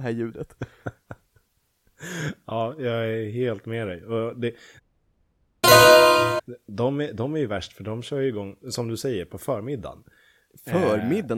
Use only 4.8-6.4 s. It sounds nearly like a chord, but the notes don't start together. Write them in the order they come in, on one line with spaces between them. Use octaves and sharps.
F4 B4 D#4